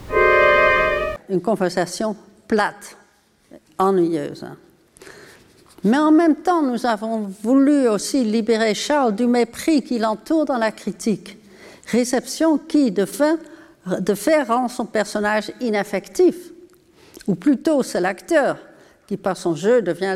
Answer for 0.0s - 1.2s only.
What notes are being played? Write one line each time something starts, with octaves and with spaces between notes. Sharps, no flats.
F#4 G#4 A4 C5 D5 D#5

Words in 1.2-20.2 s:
une conversation plate, ennuyeuse. Mais en même temps, nous avons voulu aussi libérer Charles du mépris qui l'entoure dans la critique, réception qui, de fait, de rend son personnage inaffectif, ou plutôt c'est l'acteur qui, par son jeu, devient